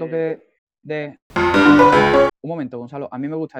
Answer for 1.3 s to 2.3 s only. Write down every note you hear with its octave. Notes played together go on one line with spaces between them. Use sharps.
F2
G2
D3
B4
C#2
C#4